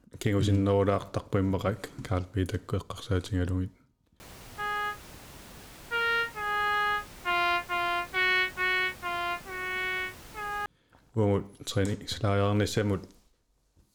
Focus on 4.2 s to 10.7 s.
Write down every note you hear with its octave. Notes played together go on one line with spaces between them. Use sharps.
G#4
A#4
G#4
F4
F4
F#4
F#4
F4
F#4
G#4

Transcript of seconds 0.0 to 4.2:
кигусиннерулаартарпуиммакак Карл Питакку эққарсаатингалугит